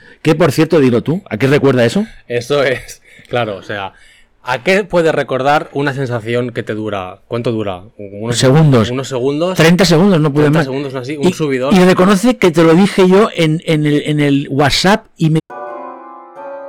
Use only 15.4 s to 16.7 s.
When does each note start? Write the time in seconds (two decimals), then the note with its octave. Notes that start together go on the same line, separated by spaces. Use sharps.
15.50 F#4 B4 D5 G#5
15.67 C4 E4 F4
16.36 C#4 G5 A5 D#6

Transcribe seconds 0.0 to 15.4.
que por cierto dilo tú a qué recuerda eso Eso es, claro, o sea, ¿a qué puede recordar una sensación que te dura? ¿Cuánto dura? Unos Segundos. Unos segundos. 30 segundos, no puede 30 más. segundos, así, un y, subidón. Y reconoce que te lo dije yo en, en, el, en el WhatsApp y me